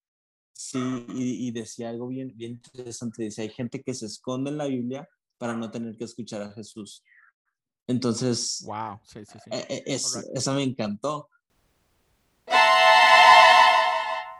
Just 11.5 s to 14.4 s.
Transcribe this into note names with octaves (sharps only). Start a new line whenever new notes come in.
E5 F#5 A5 A#5 C6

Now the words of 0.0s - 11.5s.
Sí, y, y, decía algo bien, bien interesante, dice, hay gente que se esconde en la Biblia para no tener que escuchar a Jesús. Entonces, wow, sí, sí, sí. E, e, es, esa me encantó,